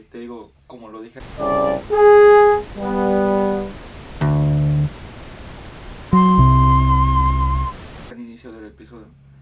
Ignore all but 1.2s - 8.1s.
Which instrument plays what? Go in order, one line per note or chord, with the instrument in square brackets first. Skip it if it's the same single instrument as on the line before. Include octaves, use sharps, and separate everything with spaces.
[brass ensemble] C2 C#3 D5
G#4
G3 B3
[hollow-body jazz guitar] D2
[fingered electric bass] F#3 [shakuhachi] C6
[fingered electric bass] C2 C3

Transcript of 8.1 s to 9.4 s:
al inicio del episodio,